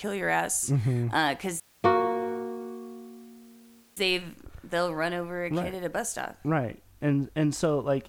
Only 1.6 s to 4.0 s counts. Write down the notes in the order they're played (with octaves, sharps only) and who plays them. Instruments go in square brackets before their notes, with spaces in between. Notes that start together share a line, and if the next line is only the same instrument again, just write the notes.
[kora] A#3 F#4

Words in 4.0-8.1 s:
they've they'll run over a kid Right. at a bus stop. right and and so like